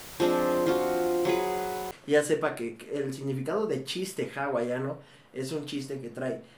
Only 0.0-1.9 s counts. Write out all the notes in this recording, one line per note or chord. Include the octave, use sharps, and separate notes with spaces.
F3 G#3 C4 D4
F3 F4 F#4
F#3 G#4 B4